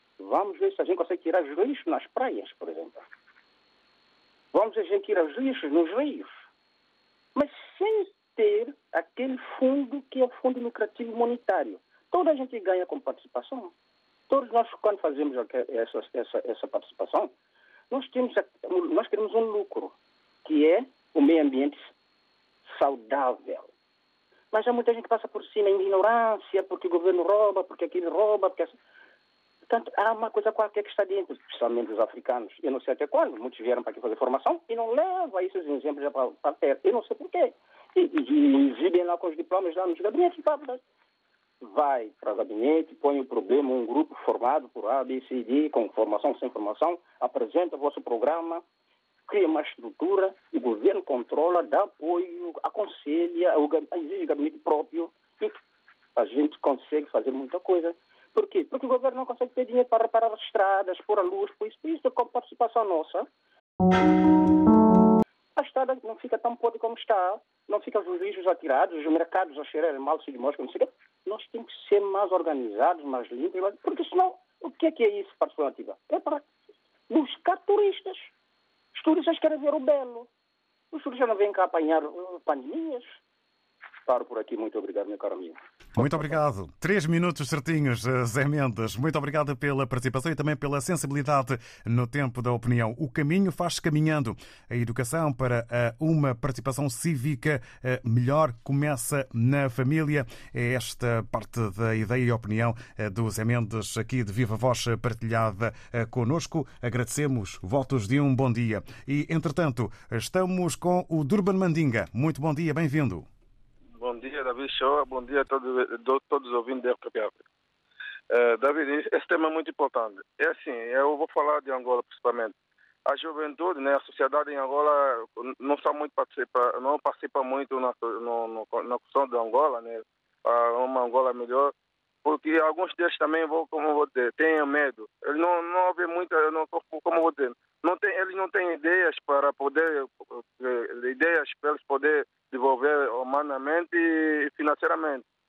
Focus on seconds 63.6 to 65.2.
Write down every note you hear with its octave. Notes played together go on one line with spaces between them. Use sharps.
F#3
D#4
D#4
D#4
A3
F#3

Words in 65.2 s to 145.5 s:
a estrada não fica tão podre como está, não ficam os lixos atirados, os mercados a cheirar mal se de não sei o quê. Nós temos que ser mais organizados, mais limpos, porque senão, o que é que é isso, participação? É para buscar turistas. Os turistas querem ver o belo. Os turistas não vêm cá apanhar uh, pandemias. Paro por aqui. Muito obrigado, meu caro amigo. Muito obrigado. Três minutos certinhos, eh, Zé Mendes. Muito obrigado pela participação e também pela sensibilidade no tempo da opinião. O caminho faz-se caminhando. A educação para eh, uma participação cívica eh, melhor começa na família. É esta parte da ideia e opinião do Zé Mendes aqui de Viva Voz partilhada conosco. Agradecemos. Votos de um bom dia. E, entretanto, estamos com o Durban Mandinga. Muito bom dia, bem-vindo. David Show. Bom dia a todos, todos os ouvintes da RTP. Uh, David, esse tema é muito importante. É assim, eu vou falar de Angola principalmente. A juventude, né, a sociedade em Angola não está muito participa, não participa muito na, no, no, na questão de Angola, né, uma Angola melhor, porque alguns deles também vou, como vou dizer, têm medo. Eles não não vê muita, não como vou dizer, não tem, eles não têm ideias para poder eh, ideias para eles poder desenvolver humanamente e financeiramente.